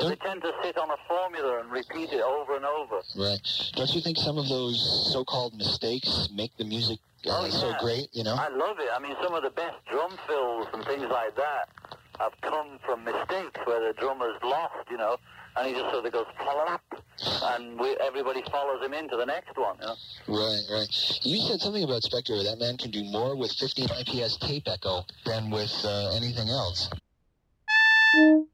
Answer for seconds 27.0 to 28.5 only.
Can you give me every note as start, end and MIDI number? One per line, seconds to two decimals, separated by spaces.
27.69 28.29 81
28.15 28.38 63